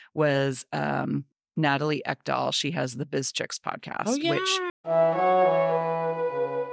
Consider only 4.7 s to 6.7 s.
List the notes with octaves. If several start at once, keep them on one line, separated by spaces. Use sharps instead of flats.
E3 E5
F#3 C#5
E3
B4
C#3